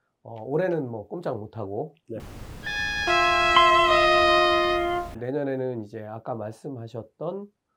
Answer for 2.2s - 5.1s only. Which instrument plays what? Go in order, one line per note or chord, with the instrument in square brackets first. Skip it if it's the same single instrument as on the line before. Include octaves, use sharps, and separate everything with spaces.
[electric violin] G#5 [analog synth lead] A6
[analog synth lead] F4 [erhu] E5
[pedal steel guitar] C6
[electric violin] D#5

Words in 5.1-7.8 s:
내년에는 이제 아까 말씀하셨던